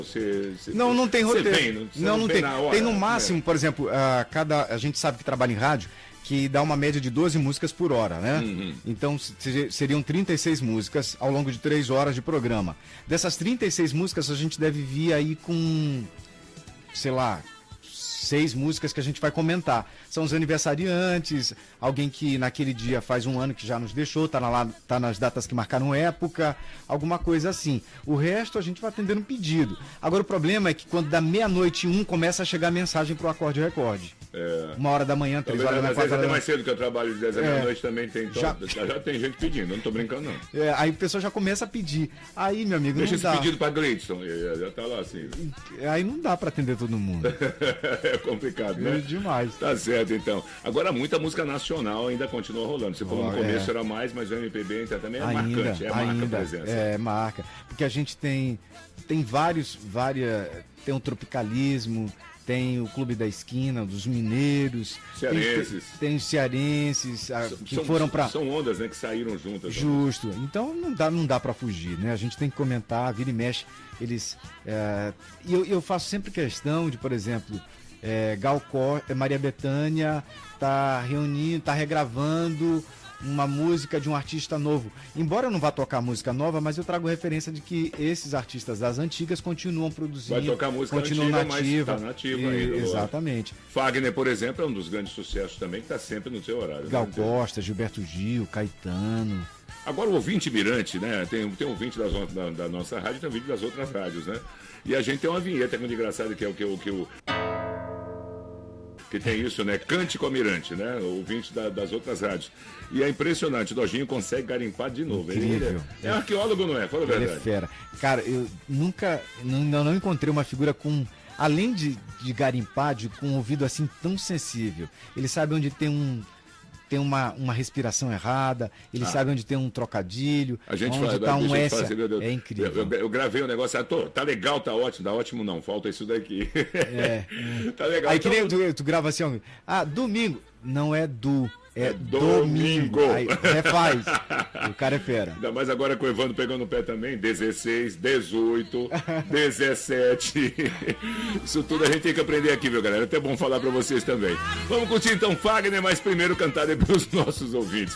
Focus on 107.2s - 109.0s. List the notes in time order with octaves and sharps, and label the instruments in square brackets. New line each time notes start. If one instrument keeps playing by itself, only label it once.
[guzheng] F2 A2 D#4 E4 E5 F#5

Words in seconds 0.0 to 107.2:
Você, você- Não, não tem roteiro. vem, não, não, não tem. na hora, tem no né? máximo, por exemplo, a cada a gente sabe que trabalha em rádio que dá uma média de 12 músicas por hora, né? Uhum. Então se- seriam 36 músicas ao longo de 3 horas de programa. Dessas 36 músicas a gente deve vir aí com sei lá, seis músicas que a gente vai comentar. São os aniversariantes, alguém que naquele dia faz um ano que já nos deixou, tá, na, lá- tá nas datas que marcaram época, alguma coisa assim. O resto a gente vai atendendo pedido. Agora o problema é que quando dá meia-noite um começa a chegar mensagem pro acorde recorde. É. Uma hora da manhã, três Talvez, horas da às vezes até mais cedo que eu trabalho de 10 da É. meia-noite também tem. então, Já- Já... tem gente pedindo, eu não tô brincando não. É, aí o pessoal já começa a pedir. Aí, meu amigo, Deixa não esse dá. pedido pra Gleidson, já já tá lá assim. Aí não dá pra atender todo mundo. é complicado, né? Demais. Tá certo, então. Agora, muita música nacional ainda continua rolando. Você falou Ó, no começo é. era mais, mas o MPB então, também é ainda, marcante, é marca a ainda, presença. É, marca. Porque a gente tem, tem vários, várias. Tem o tropicalismo, tem o Clube da Esquina, dos mineiros. Cearenses. Tem, tem os cearenses que São- foram para São ondas, né, que saíram juntas. né? Justo. Então não dá, não dá para fugir, né? A gente tem que comentar, vira e mexe. Eles. é, E eu, eu faço sempre questão de, por exemplo, é, Gal Costa, Maria Bethânia tá reunindo, tá regravando uma música de um artista novo. Embora eu não vá tocar música nova, mas eu trago referência de que esses artistas das antigas continuam produzindo. Vai tocar música continuam antiga, nativa. mas tá nativa E- ainda. lógico. Exatamente. Fagner, por exemplo, é um dos grandes sucessos também, que está sempre no seu horário. né? Gal Costa, Gilberto Gil, Caetano. Agora, o ouvinte Mirante, né? Tem, tem um ouvinte das, da, da nossa rádio e tem ouvinte das outras rádios, né? E a gente tem uma vinheta muito engraçada que é o que, o que, o-